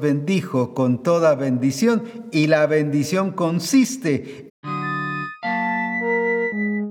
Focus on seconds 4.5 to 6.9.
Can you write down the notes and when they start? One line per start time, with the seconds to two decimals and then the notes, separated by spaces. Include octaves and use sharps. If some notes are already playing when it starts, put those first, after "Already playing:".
4.64 D3 F#3 D#6
4.82 A6
5.43 F#3 A#3 F5 A5 B6
6.01 A#4
6.52 G#3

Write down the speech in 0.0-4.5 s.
bendijo con toda bendición y la bendición consiste